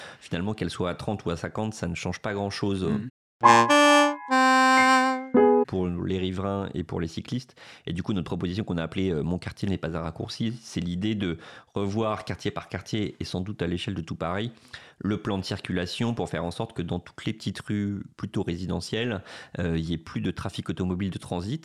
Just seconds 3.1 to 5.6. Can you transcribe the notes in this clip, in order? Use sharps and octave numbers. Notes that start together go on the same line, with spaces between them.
A#2 G#5 B5 C6
D4
C4
C7
B3 G#4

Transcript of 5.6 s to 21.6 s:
pour les riverains et pour les cyclistes. Et du coup, notre proposition qu'on a appelée euh, Mon quartier n'est pas un raccourci, c'est l'idée de revoir quartier par quartier et sans doute à l'échelle de tout Paris le plan de circulation pour faire en sorte que dans toutes les petites rues plutôt résidentielles, euh, il y ait plus de trafic automobile de transit.